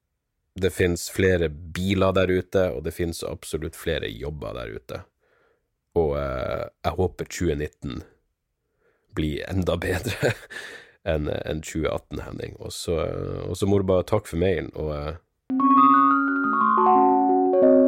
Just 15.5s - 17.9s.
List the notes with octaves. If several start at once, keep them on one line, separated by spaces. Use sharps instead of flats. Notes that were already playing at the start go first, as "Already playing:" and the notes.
Already playing: C4
C#4 C#6
C#6
C#4 D#6
C#4 F#6
C#4 F6
F#4 F#6
F6
A3 D#6
C#6
A3 C6
F#4 A5
F#5
C#4
C#4
F#4
F#4
C#5
C4 D#5